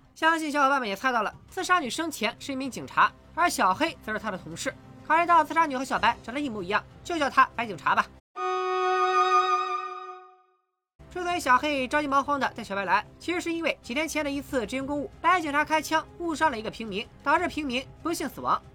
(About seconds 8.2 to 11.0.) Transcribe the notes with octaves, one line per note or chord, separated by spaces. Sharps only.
F#4 D#6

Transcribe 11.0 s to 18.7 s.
之所以小黑着急忙慌的带小白来，其实是因为几天前的一次执行公务，白警察开枪误伤了一个平民，导致平民不幸死亡。